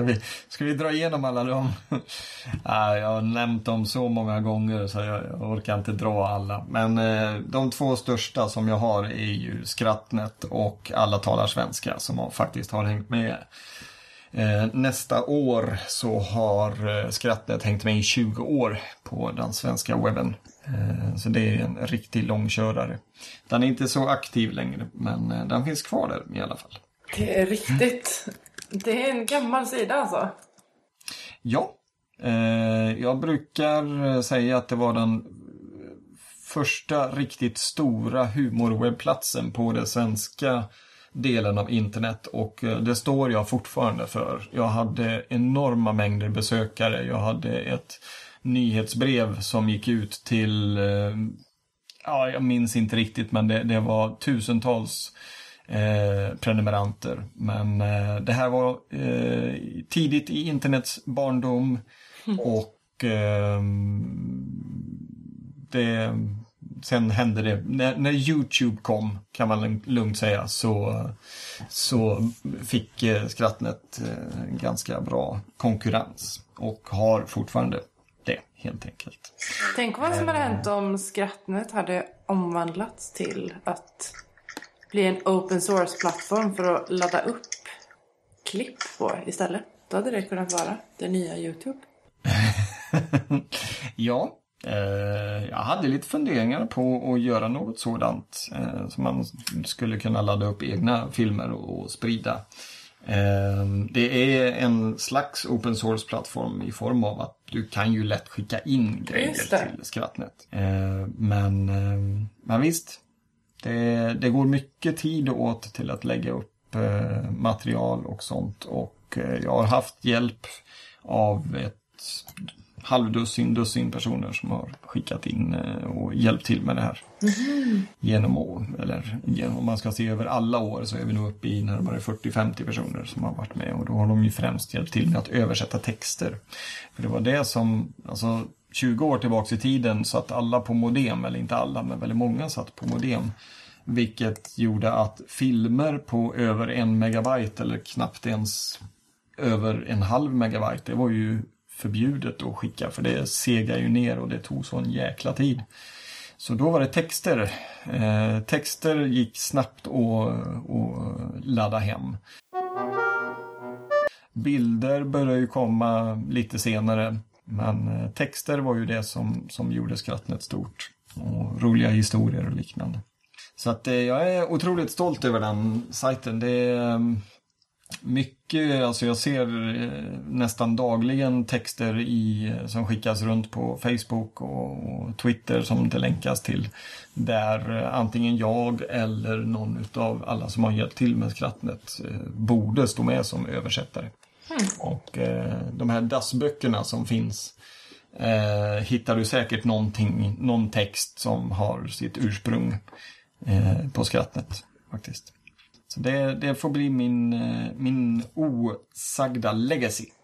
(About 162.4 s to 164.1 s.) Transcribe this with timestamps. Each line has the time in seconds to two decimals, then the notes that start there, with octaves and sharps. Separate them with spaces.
162.54 F#4
162.75 B2 G4
162.91 G4
162.96 A#4
163.18 B2
163.59 B2
163.90 D5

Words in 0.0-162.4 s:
vi, ska vi dra igenom alla dem? Nej, jag har nämnt dem så många gånger så jag, jag orkar inte dra alla. Men eh, de två största som jag har är ju Skrattnet och Alla talar svenska som har, faktiskt har hängt med. Eh, nästa år så har eh, Skrattnet hängt med i 20 år på den svenska webben. Eh, så det är en riktig långkörare. Den är inte så aktiv längre men den finns kvar där i alla fall. Det är riktigt. Det är en gammal sida alltså. Ja, jag brukar säga att det var den första riktigt stora humorwebbplatsen på den svenska delen av internet och eh, det står jag fortfarande för. Jag hade enorma mängder besökare. Jag hade ett nyhetsbrev som gick ut till, eh, ja jag minns inte riktigt men det, det var tusentals eh, prenumeranter. Men eh, det här var eh, tidigt i internets barndom och eh, det, sen hände det, när, när YouTube kom kan man lugnt säga så, så fick eh, Skrattnet eh, ganska bra konkurrens och har fortfarande det helt enkelt. Tänk vad som hade hänt om Skrattnet hade omvandlats till att bli en open source-plattform för att ladda upp klipp på istället. Då hade det kunnat vara det nya YouTube. ja, eh, jag hade lite funderingar på att göra något sådant. Eh, så man skulle kunna ladda upp egna filmer och, sprida. Eh, det är en slags open source-plattform i form av att du kan ju lätt skicka in grejer till Skrattnet. Eh, men, eh, men visst, det, det går mycket tid åt till att lägga upp eh, material och sånt. Och eh, jag har haft hjälp av ett halvdussin, dussin personer som har skickat in eh, och hjälpt till med det här. Genom år, eller om man ska se över alla år så är vi nog uppe i närmare 40-50 personer som har varit med och då har de ju främst hjälpt till med att översätta texter. För det var det som, alltså 20 år tillbaks i tiden satt alla på modem, eller inte alla men väldigt många satt på modem. Vilket gjorde att filmer på över en megabyte eller knappt ens över en halv megabyte, det var ju förbjudet att skicka för det segar ju ner och det tog sån jäkla tid. Så då var det texter. Eh, texter gick snabbt att, att ladda hem.